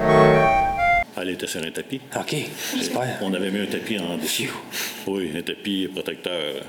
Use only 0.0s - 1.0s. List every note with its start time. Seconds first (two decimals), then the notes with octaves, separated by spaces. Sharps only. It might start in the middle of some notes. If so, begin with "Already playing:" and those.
Already playing: D#3 F#3 A3
0.08 C#6
0.33 G5
0.78 F5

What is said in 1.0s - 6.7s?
Elle était sur un tapis. OK, j'espère. On avait mis un tapis en dessous. Oui, un tapis protecteur.